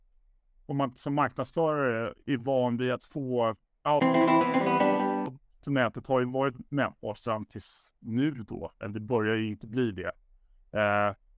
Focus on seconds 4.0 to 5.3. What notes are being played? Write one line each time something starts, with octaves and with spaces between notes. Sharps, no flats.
E3 C4
C4 E4
E3
C4 E4
E3 B3
C4
G3
B3
G3 B3 D4
G3